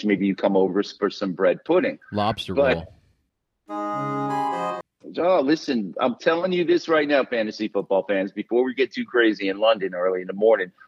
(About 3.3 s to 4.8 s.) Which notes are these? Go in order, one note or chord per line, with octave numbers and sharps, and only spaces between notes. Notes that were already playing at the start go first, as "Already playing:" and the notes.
G#3 D#4 G#4
C#3
G4 G#5 B5 C6
F3 F#4 C5 D#5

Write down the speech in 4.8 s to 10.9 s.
Oh, listen, I'm telling you this right now, fantasy football fans, before we get too crazy in London early in the morning.